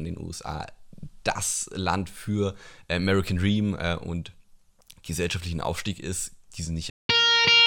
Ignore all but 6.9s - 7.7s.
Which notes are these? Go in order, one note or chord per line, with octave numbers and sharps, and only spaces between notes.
A#4
A#4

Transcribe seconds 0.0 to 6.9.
den USA das Land für American Dream äh, und gesellschaftlichen Aufstieg ist, diese nicht